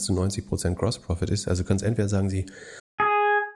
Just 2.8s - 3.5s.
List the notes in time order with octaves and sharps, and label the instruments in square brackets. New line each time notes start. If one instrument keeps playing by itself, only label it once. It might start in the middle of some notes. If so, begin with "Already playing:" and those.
[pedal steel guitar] G#4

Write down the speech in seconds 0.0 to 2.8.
zu 90 Prozent Gross Profit ist. Also kannst entweder sagen, sie